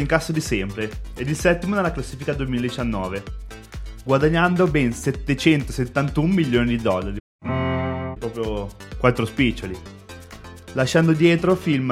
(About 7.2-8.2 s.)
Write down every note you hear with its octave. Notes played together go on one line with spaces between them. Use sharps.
F2 C3